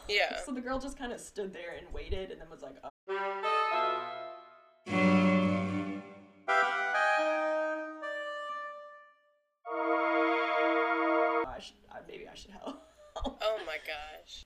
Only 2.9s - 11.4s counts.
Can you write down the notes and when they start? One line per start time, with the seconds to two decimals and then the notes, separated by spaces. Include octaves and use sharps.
3.08 G3
3.43 A4 D#5
3.71 B2 F4 E5
4.88 G2 F#3
5.43 G2
6.48 G4 B4 E5 F5 G5
6.63 F#5
6.94 D#5 G5 G#5
7.18 D#4
8.02 D5
9.64 E4 A#4 D#5 F5 C#6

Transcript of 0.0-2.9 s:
Yeah. so the girl just kind of stood there and waited, and then was like, "Oh,